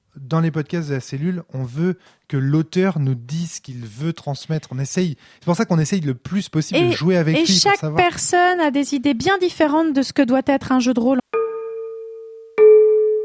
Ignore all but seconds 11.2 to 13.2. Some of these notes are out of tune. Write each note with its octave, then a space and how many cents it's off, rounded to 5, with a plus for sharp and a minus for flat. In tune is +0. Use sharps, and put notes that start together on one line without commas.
A4 +35
A4 -40